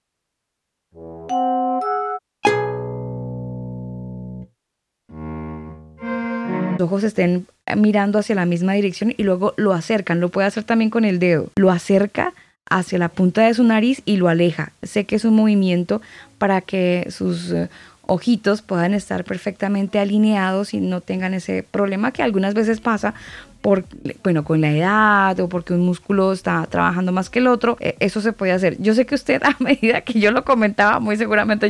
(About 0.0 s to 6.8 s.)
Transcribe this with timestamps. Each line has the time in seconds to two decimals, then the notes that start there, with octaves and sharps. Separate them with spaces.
0.95 E2
1.29 C4 F#5
1.81 G#4 F#5 E6
2.45 B1 G#4 G#5
5.12 D#2
6.01 A#3 C5
6.45 D#3 F3 F#3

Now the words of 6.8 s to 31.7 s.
ojos estén mirando hacia la misma dirección y luego lo acercan. Lo puede hacer también con el dedo. Lo acerca hacia la punta de su nariz y lo aleja. Sé que es un movimiento para que sus eh, ojitos puedan estar perfectamente alineados y no tengan ese problema que algunas veces pasa por, bueno, con la edad o porque un músculo está trabajando más que el otro, eh, eso se puede hacer. Yo sé que usted a medida que yo lo comentaba, muy seguramente